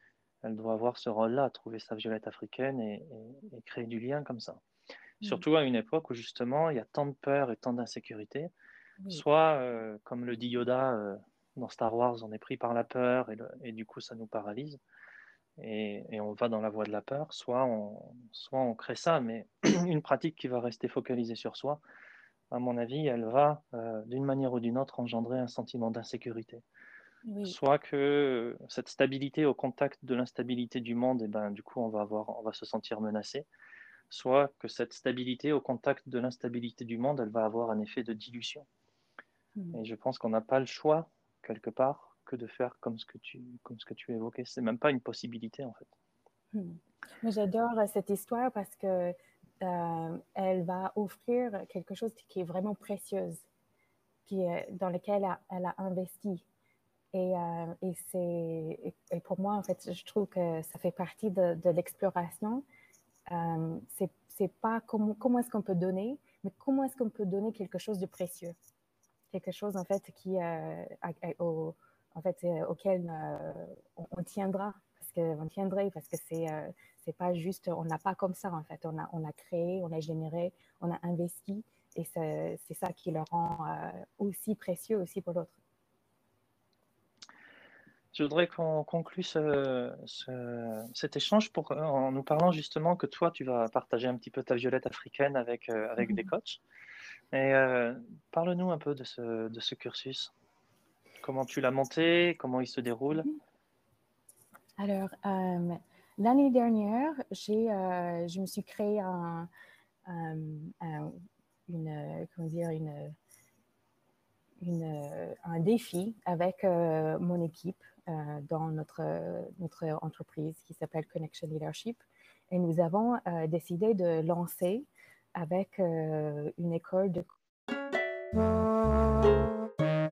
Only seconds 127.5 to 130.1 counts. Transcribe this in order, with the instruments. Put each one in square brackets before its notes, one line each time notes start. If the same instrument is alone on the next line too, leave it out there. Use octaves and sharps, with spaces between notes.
[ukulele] C#4 C#5
F#4 D5 E5
[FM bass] F2 [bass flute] A3
[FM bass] C#2
[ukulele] G#4 A#4 C5
[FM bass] D#3 [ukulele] C#5 [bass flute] D#5